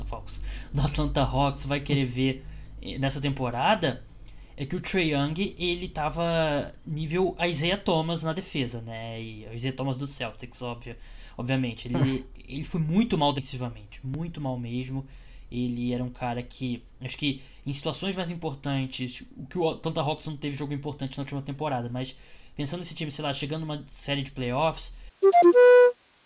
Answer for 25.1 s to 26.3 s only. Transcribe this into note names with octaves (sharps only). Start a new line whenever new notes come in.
G4
F5
F4
B4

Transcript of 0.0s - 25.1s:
Falcons, do Atlanta Hawks vai querer ver eh, nessa temporada é que o Trey Young, ele tava nível Isaiah Thomas na defesa, né? E Isaiah Thomas do Celtics, óbvio, obviamente. Ele, ele foi muito mal defensivamente, muito mal mesmo. Ele era um cara que, acho que em situações mais importantes, o que o Atlanta Hawks não teve jogo importante na última temporada, mas pensando nesse time, sei lá, chegando numa série de playoffs,